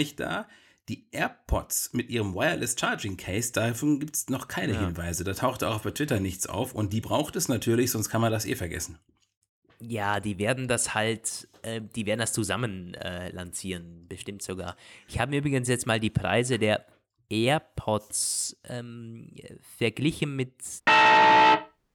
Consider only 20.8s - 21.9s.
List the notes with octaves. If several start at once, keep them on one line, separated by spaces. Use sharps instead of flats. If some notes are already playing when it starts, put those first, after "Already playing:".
D#4 A4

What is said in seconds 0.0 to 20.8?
nicht da. Die AirPods mit ihrem Wireless Charging Case, davon gibt es noch keine ja. Hinweise. Da taucht auch bei Twitter nichts auf. Und die braucht es natürlich, sonst kann man das eh vergessen. Ja, die werden das halt, äh, die werden das zusammen äh, lancieren, bestimmt sogar. Ich habe mir übrigens jetzt mal die Preise der AirPods ähm, verglichen mit,